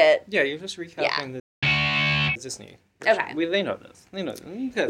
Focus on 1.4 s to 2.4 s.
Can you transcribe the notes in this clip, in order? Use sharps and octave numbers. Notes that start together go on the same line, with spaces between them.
D2 F#4